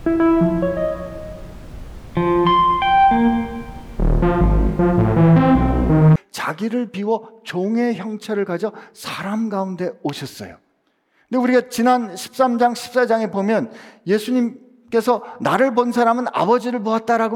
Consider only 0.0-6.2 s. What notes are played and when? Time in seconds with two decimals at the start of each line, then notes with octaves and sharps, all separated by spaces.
0.06 E4
0.20 E4
0.41 F3
0.62 C#5
0.77 D#5
2.17 F3
2.47 C6
2.82 G5
3.11 A#3
3.99 D#1
4.22 F3
4.41 G#1
4.79 F3
4.97 A2
5.16 E3
5.36 C4
5.56 B1
5.89 D#3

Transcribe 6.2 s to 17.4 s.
자기를 비워 종의 형체를 가져 사람 가운데 오셨어요. 근데 우리가 지난 13장 14장에 보면 예수님께서 나를 본 사람은 아버지를 보았다라고